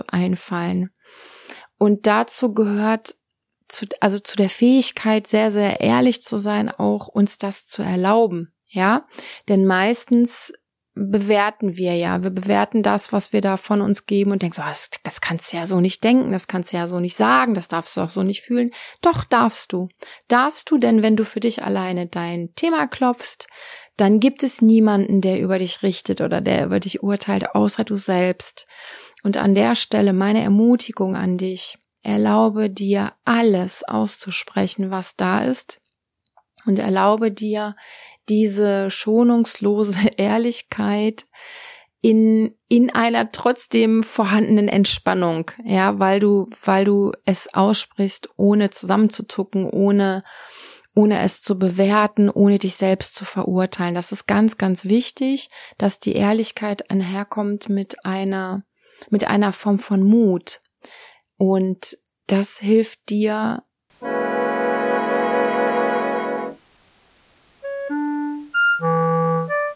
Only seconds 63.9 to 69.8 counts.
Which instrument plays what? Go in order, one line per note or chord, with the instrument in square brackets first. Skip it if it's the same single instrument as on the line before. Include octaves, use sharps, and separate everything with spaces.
[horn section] E3 G#3 A#3 C#4 F#4 B4
[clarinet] C#5
D4
F6
E3
D5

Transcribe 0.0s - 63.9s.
einfallen. Und dazu gehört zu, also zu der Fähigkeit, sehr, sehr ehrlich zu sein, auch uns das zu erlauben. Ja, denn meistens bewerten wir ja. Wir bewerten das, was wir da von uns geben und denken so, ah, das, das kannst du ja so nicht denken, das kannst du ja so nicht sagen, das darfst du auch so nicht fühlen. Doch darfst du. Darfst du, denn wenn du für dich alleine dein Thema klopfst, dann gibt es niemanden, der über dich richtet oder der über dich urteilt, außer du selbst. Und an der Stelle meine Ermutigung an dich, erlaube dir alles auszusprechen, was da ist und erlaube dir diese schonungslose Ehrlichkeit in, in einer trotzdem vorhandenen Entspannung, ja, weil du, weil du es aussprichst, ohne zusammenzuzucken, ohne, ohne es zu bewerten, ohne dich selbst zu verurteilen. Das ist ganz, ganz wichtig, dass die Ehrlichkeit einherkommt mit einer, mit einer Form von Mut. Und das hilft dir